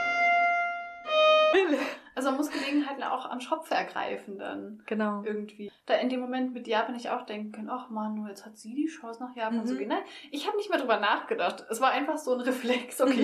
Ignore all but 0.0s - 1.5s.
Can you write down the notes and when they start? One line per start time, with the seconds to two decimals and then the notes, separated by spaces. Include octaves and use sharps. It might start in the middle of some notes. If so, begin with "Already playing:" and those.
Already playing: F5
1.06 D#5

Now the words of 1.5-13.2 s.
will. Also man muss Gelegenheiten auch am Schopf ergreifen dann. Genau. Irgendwie. Da in dem Moment mit Japan ich auch denken können, ach Manu, jetzt hat sie die Chance nach Japan Mhm. zu gehen. Nein, ich habe nicht mehr drüber nachgedacht. Es war einfach so ein Reflex, okay, Mhm.